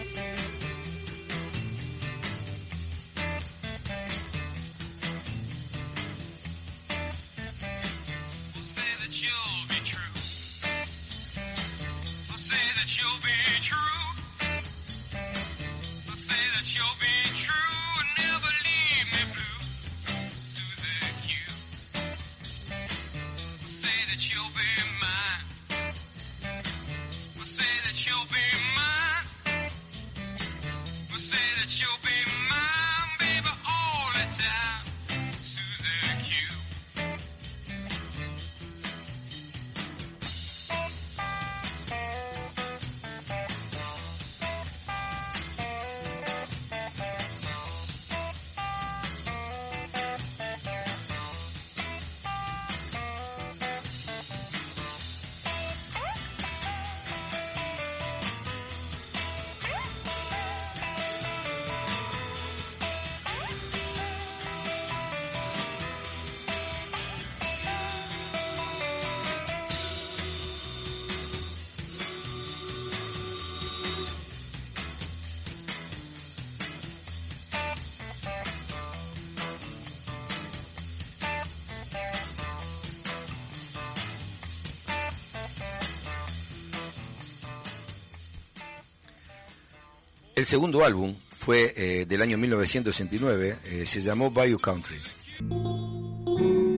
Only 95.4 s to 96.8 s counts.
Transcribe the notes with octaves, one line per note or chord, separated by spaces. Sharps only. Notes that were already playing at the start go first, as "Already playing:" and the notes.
Already playing: A1 A2 E3 A3
F4
F4
F4
G2 D#3 F#3 A3 F#4